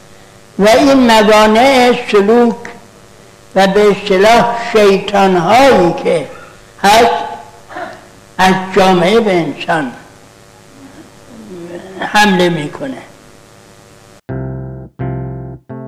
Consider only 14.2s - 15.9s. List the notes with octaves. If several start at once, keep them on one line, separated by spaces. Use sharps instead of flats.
C2 C3 F3
C2 C3 F3
C3 A3